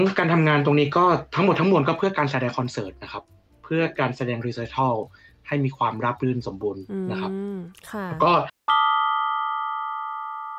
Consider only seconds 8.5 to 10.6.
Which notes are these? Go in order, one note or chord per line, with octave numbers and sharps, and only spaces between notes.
A5 D6 D#6 F6 B6 G7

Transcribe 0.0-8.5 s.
การทำงานตรงนี้ก็ทั้งหมดทั้งมวลก็เพื่อการแสดงคอนเสิร์ตนะครับ เพื่อการแสดง recital ให้มีความราบรื่นสมบูรณ์นะครับแล้วก็